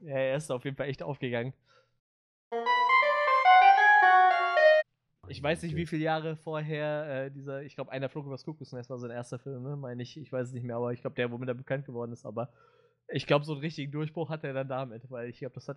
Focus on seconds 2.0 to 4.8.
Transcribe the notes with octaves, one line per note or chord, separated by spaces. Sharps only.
A#3
B5
C6
D5
C6
F#5
G5
G#5
F#4
F5
D#5